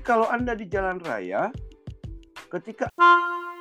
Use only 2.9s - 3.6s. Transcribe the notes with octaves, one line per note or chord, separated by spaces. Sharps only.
F4